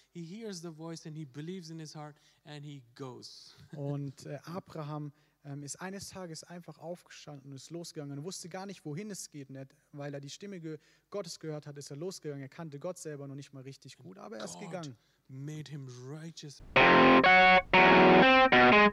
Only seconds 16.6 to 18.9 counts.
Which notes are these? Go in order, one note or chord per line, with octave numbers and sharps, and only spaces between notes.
F2 C3
C#5 F#5
E2 F#3
C4
B2
G#3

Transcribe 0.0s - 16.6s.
He hears the voice and he believes in his heart and he goes. Und äh, Abraham ist eines Tages einfach aufgestanden und ist losgegangen. Er wusste gar nicht, wohin es geht. Und er, weil er die Stimme Gottes gehört hat, ist er losgegangen. Er kannte Gott selber noch nicht mal richtig gut, aber er ist God gegangen. made him righteous